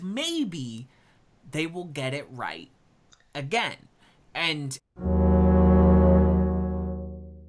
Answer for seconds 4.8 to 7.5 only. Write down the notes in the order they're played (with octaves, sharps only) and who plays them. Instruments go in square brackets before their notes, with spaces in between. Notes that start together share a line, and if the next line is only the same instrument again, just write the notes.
[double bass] D#2 F#3